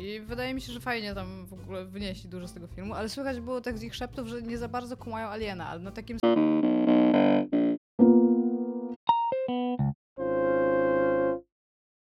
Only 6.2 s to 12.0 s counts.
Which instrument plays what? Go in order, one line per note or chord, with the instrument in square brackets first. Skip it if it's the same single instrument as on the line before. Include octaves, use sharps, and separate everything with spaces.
[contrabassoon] A#2
D#2
B1
B1
G1
A#1
[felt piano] A#3 B3 F4
[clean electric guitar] A#5
C5
B3
C#2
[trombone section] G#1 C#4 F4 C5